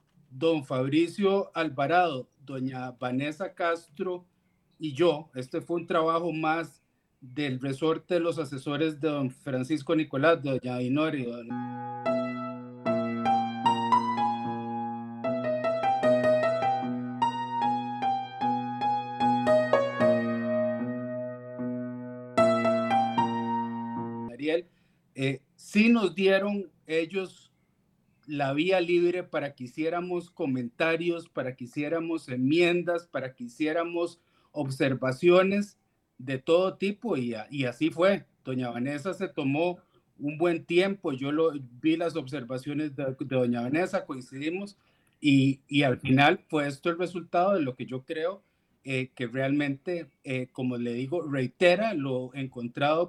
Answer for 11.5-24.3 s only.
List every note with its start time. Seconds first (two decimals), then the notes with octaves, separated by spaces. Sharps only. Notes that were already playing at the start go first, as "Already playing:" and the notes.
Already playing: B2 G#5
12.06 B2 E5
12.86 A#2 E5
13.25 G5
13.64 A#2 A#5
13.92 B5
14.17 G#5
14.45 A#2
15.24 B2 E5
15.44 D#5
15.64 E5
15.83 G5
16.03 B2 D#5
16.24 D#5
16.43 E5
16.62 G5
16.82 B2
17.22 A#5
17.62 B2 G#5
18.02 G5
18.41 B2 G#5
18.81 G#5
19.20 B2 G#5
19.47 D#5
19.73 C#5
20.00 A#2 D#5
20.79 B2
21.59 B2
22.38 A#2 E5
22.65 E5
22.91 G5
23.17 A#2 A#5
23.97 A#2